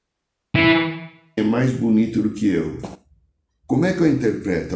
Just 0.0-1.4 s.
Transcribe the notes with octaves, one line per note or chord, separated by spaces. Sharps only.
E3